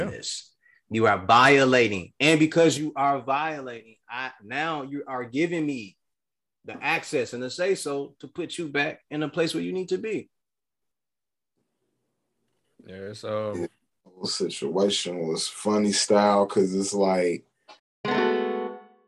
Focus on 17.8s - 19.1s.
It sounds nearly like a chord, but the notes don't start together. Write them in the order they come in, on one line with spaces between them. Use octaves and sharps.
G#3 B3 A4 A3 F#4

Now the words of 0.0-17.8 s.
this. You are violating. And because you are violating i now you are giving me the access and the say so to put you back in a place where you need to be. Yeah, it's um the situation was funny style because it's like,